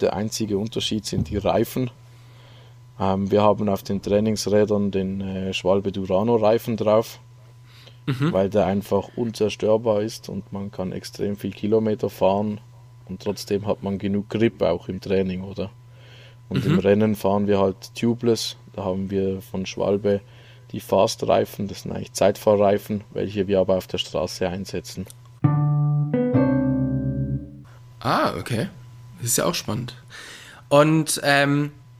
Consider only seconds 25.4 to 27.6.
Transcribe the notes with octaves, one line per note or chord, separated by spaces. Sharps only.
D3
B3
C#2 C3 D4 D#4 C5 C#5